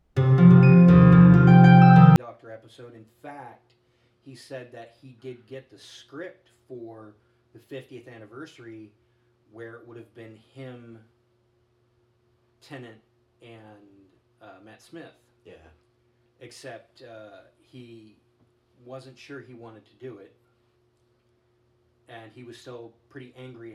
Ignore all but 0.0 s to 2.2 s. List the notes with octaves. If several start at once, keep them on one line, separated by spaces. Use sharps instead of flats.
C3
F3
C3
D#7
D#2
F3
F4
G5
G5
E6
D#3